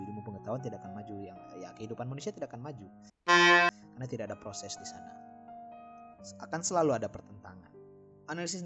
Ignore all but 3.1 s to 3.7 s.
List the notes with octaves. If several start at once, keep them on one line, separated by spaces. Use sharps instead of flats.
F3